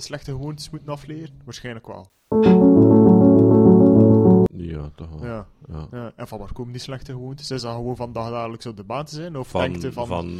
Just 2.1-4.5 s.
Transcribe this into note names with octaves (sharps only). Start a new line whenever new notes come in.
A3
F#3
C#4
A2
A3
F#3
C#4
A2
A3
F#3
C#4
A2
A3
F#3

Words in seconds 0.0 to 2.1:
slechte gewoontes moeten afleren? Waarschijnlijk wel.